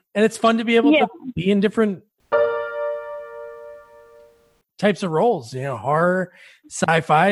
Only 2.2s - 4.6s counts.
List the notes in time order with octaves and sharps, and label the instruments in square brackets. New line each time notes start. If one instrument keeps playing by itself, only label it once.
[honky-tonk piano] A#4 D5 F6